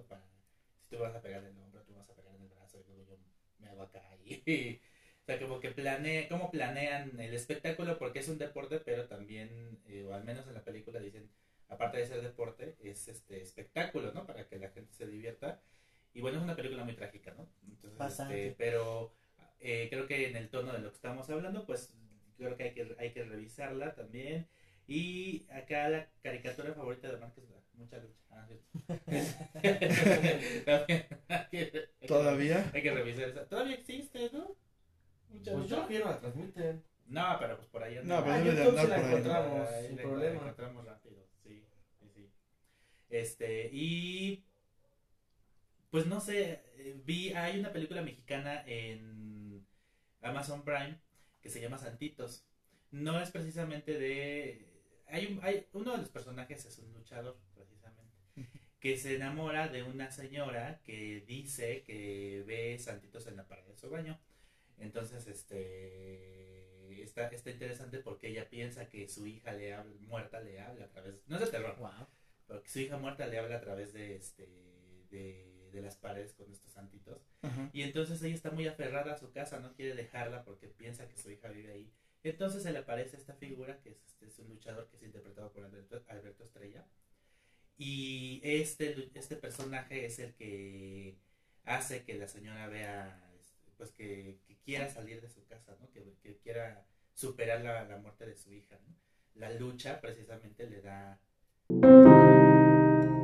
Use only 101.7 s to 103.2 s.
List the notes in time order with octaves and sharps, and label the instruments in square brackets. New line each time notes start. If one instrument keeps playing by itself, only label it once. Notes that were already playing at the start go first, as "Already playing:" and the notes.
Already playing: [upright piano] C3 F#3 B3 E4 A4
[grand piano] C4
[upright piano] C2 C3 D#3 G3 [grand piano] D#4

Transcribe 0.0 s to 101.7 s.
Para, si tú vas a pegar en el hombro, tú vas a pegar en el brazo y luego yo me hago acá. Y, o sea, como que planea, cómo planean el espectáculo, porque es un deporte, pero también, eh, o al menos en la película dicen, aparte de ser deporte, es este espectáculo, ¿no? Para que la gente se divierta. Y bueno, es una película muy trágica, ¿no? Entonces, Bastante. este, pero eh, creo que en el tono de lo que estamos hablando, pues creo que hay que, hay que revisarla también. Y acá la caricatura favorita de Márquez, mucha lucha. Ah, ¿Todavía? Hay que revisar esa. Todavía existe, ¿no? Mucha Pues yo lucha. quiero la transmiten. No, pero pues por ahí No, anda. pero Ah, debe de YouTube andar por ahí. encontramos Ahí sin la- problema. encontramos rápido, sí, sí, sí. Este, y pues no sé, eh, vi, hay una película mexicana en Amazon Prime que se llama Santitos. No es precisamente de... Hay, un- hay uno de los personajes es un luchador, precisamente, que se enamora de una señora que dice que ve santitos en la pared de su baño. Entonces, este está, está interesante porque ella piensa que su hija le habla, muerta le habla a través, no es de terror, Wow. porque su hija muerta le habla a través de este de, de las paredes con estos santitos. Y entonces ella está muy aferrada a su casa, no quiere dejarla porque piensa que su hija vive ahí. Entonces se le aparece esta figura que es, este, es un luchador que es interpretado por Alberto, Alberto Estrella. Y este, este personaje es el que hace que la señora vea, este, pues que, quiera salir de su casa, ¿no? que, quiera superar la, la muerte de su hija. La lucha precisamente le da